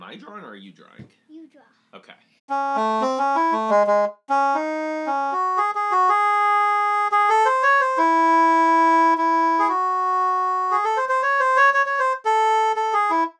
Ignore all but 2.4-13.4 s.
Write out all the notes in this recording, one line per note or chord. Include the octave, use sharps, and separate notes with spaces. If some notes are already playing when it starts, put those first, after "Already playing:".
C#4
A3
C4
C#4
E4
A3
G#3
G#3
C#4
D#4
C#4
F#4
G#4
G#4
F#4
G#4
G#4
A4
C5
C#5
C5
E4
E4
G#4
F#4
G#4
A4
C5
C5
C#5
C5
C#5
C#5
C#5
C5
A4
A4
G#4
E4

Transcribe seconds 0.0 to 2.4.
I drawing or are you drawing? You draw. Okay.